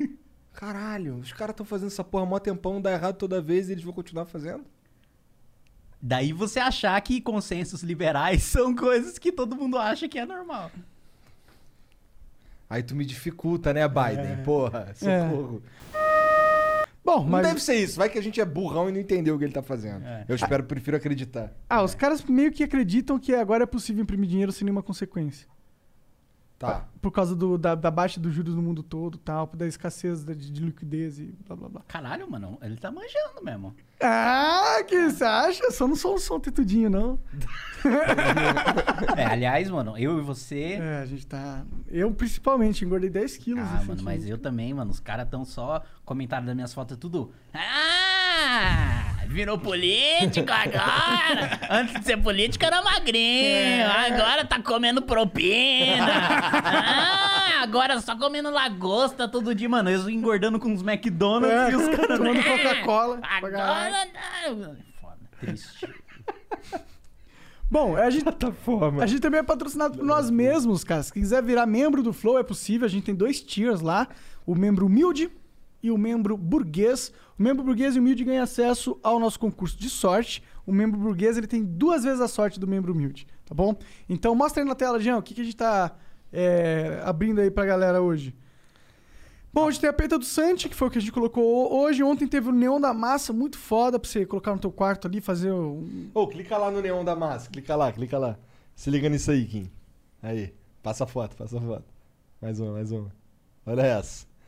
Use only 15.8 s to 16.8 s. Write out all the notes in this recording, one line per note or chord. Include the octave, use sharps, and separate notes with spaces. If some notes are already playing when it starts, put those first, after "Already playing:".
D#5